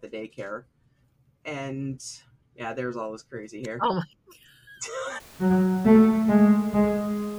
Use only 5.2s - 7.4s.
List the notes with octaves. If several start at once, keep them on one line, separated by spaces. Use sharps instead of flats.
F#3
A3
G#3
G#3